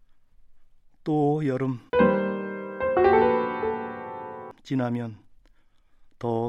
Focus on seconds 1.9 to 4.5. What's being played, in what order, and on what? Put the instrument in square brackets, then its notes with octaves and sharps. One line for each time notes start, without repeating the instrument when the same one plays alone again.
[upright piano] B4
D#3 G3 C5
C5
F#4
G4
A4
B4
A4